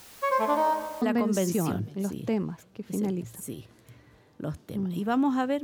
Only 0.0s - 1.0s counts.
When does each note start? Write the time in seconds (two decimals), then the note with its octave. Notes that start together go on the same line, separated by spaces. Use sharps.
0.23 C#5
0.31 C5
0.39 A3
0.48 D4
0.56 D#4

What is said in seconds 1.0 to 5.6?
la convención, convención. los sí. temas que Ese- finalizan. Sí, los temas. Mm. Y vamos a ver